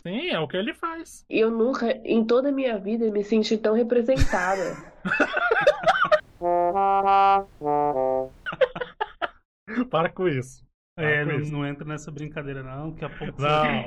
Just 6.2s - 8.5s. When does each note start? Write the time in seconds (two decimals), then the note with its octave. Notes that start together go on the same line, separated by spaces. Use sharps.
6.42 F3
6.73 G3
7.03 G3
7.63 D3
7.93 C3